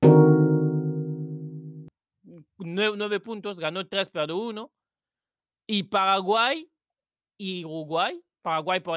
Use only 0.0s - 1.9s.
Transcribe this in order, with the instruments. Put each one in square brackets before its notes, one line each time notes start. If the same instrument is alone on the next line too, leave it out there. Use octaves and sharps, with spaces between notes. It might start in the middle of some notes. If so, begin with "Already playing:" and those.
[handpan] D3 D#3 C4 F#4 A#4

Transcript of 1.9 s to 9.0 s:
9, puntos, ganó 3, perdió 1. Y Paraguay y Uruguay, Paraguay por